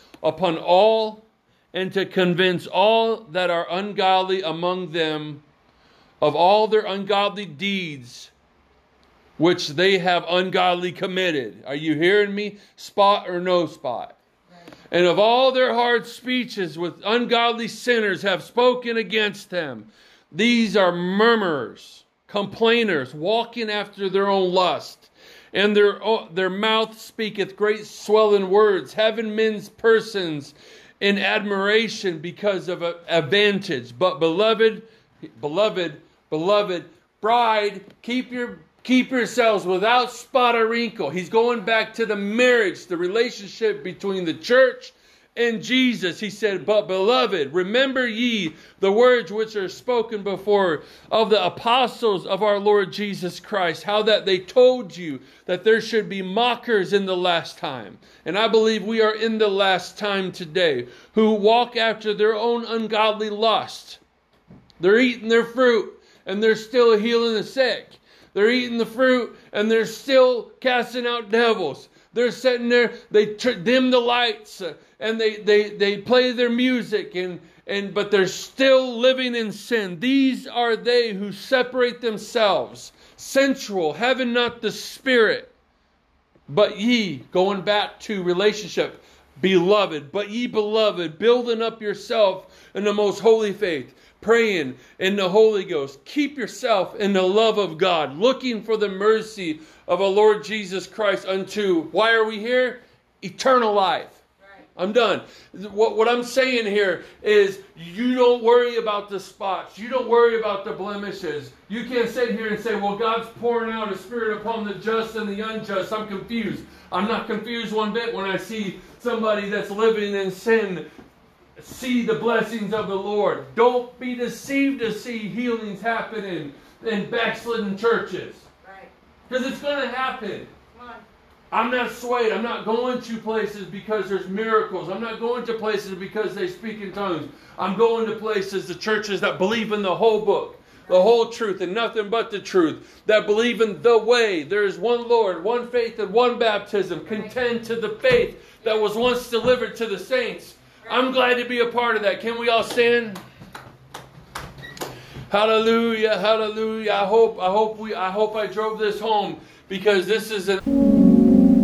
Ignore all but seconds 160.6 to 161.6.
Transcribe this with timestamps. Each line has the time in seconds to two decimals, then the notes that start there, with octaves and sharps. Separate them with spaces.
160.66 A#3 C#4
160.82 G#3
160.91 C4
160.97 F#3 A#3
161.28 G#3 C4